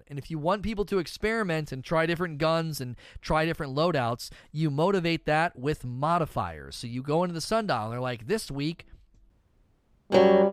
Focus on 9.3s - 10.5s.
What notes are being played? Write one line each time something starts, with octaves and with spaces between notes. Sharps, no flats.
F#2 F#3 G3